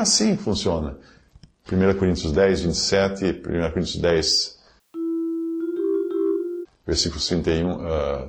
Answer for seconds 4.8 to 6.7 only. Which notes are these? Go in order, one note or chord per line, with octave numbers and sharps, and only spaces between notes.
E4
F4
E4 G4
F4
E4 G4
F4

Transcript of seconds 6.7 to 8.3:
versículos 31, uh,